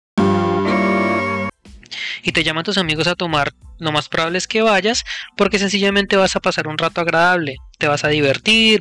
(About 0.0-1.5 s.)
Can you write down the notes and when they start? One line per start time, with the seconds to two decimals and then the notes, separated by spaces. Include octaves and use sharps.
0.18 G2 F3 F4 G4
0.65 A#3 E4 F4 C#5 D5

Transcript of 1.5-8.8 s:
y te llaman tus amigos a tomar, lo más probable es que vayas porque sencillamente vas a pasar un rato agradable, te vas a divertir,